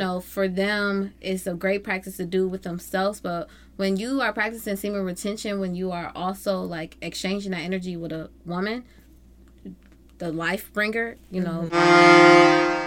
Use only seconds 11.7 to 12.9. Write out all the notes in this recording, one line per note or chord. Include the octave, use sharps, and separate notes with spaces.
D#3 F3